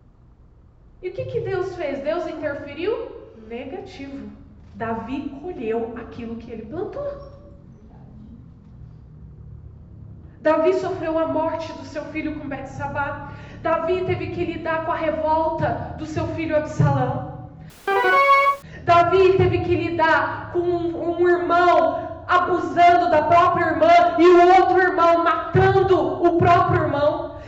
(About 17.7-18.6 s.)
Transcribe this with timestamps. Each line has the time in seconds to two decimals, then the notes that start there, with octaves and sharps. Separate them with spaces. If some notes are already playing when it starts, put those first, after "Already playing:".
17.88 G4
17.96 B4
18.04 F#4
18.12 C#5